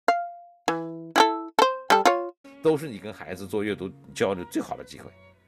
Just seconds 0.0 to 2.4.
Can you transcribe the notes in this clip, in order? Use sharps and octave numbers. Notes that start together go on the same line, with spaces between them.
F5
E3
E4 G#4 A4
A4 C5
G3 A4
F4 C#5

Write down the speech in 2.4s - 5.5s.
都是你跟孩子做阅读交流最好的机会。